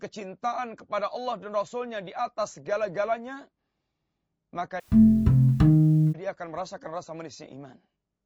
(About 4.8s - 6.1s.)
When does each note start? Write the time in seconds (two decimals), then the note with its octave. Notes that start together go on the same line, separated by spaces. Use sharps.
4.92 F1 A3
5.26 C3
5.60 D#3